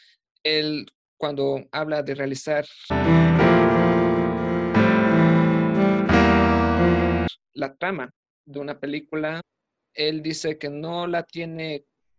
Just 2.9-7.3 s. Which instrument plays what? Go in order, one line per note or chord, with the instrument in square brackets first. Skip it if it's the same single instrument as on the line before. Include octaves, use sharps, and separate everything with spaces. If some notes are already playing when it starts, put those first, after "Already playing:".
Already playing: [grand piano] E2 C3 G3 D4 A4
[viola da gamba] E3
[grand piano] A#2 A3 E4 G4 A#4 [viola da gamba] F3
[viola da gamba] F3
F3
[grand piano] A2 G3 C4
[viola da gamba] E3
G3
[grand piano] E2 E3 A#3 [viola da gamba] G3
[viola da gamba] F3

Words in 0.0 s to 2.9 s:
Él, cuando habla de realizar